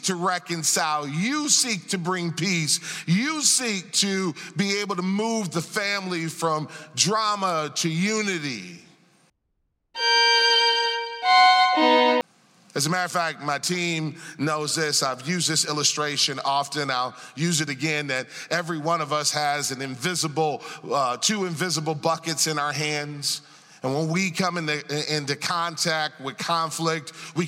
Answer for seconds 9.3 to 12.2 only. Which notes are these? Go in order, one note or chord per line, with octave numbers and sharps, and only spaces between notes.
A#4 G6
F#5 C6
B3 D#4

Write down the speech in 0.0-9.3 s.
to reconcile. You seek to bring peace. You seek to be able to move the family from drama to unity.